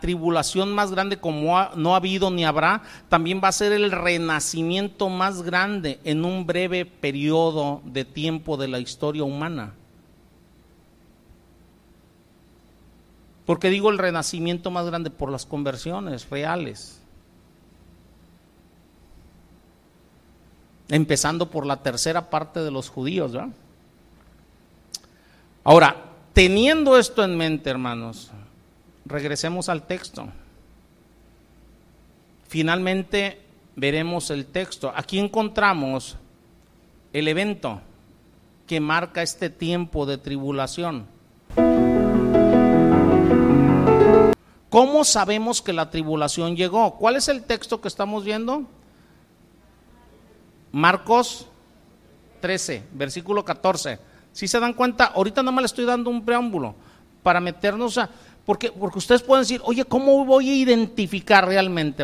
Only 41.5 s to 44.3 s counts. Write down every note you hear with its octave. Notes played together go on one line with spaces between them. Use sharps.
B3 E4
B2
G#3
B2
G#3 E4
B3
E3
F#2
E3 F#4
B3
C#3
F#2
F#3 A4
G#4
A3
A4